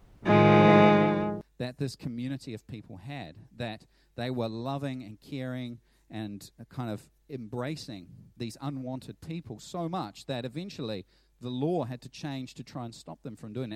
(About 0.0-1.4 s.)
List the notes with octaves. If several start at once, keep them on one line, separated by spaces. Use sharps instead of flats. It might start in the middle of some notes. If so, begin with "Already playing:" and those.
A2 D#3 F3 G#3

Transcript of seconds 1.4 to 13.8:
that this community of people had that they were loving and caring and kind of embracing these unwanted people so much that eventually the law had to change to try and stop them from doing it.